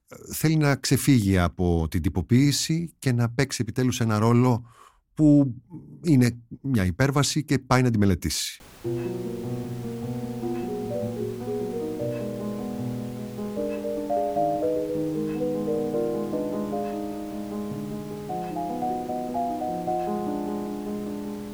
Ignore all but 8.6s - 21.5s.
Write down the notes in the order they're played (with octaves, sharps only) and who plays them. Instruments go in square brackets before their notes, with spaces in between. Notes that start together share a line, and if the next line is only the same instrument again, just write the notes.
[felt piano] B2 [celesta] F4
[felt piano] F#3
A#3
B2
B2
A#3
B2
A#3
[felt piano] B3 [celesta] F4
[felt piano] F#3
[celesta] G#4
[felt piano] A#2
[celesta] D5
B4
[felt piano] A#2
[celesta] G#4
[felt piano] A#2 [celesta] F#4
[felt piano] B3
[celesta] G#4
[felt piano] F#3
[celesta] A#4
[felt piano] D#4
[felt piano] B2 [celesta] A#4 D5
[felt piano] G#3
G#3
B3
B2
G#3
G#3
G#3
[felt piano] D4 [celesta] A#4 D5
[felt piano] G#4
[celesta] A#4 D5
[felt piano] D4
[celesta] D5 F5
[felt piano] G#4
[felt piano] D#3 [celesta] D5 F5
[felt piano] D#3
[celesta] B4 D#5
[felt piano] G#4
[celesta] B4
[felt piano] D#3
[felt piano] G#3 [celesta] A#4
[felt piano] B3
[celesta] B4
[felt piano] G#3
[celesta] A#4 D5
[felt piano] B3
[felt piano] F4 [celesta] A#4 D5
[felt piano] G#3
[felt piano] D4 [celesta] B4 D#5
[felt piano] G#3
[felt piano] G#4 [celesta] D5 F5
[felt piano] D#4
D#4
G#3
G#3
D3
G#3
G#4
[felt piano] F3 [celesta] D#5 F#5
[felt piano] D#4
[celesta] F5 G#5
[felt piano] B3
[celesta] D#5 F#5
[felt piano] F#4
[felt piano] B3 [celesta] D#5 F#5
[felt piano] B3
[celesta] F5 G#5
[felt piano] D#4
[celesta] D#5 F#5
[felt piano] F3
[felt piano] F4 [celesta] D#5 F#5
[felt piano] G#3
D4
G#3
D4
G#3
D4
G#3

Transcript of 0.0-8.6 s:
θέλει να ξεφύγει από την τυποποίηση και να παίξει επιτέλους ένα ρόλο που είναι μια υπέρβαση και πάει να τη μελετήσει.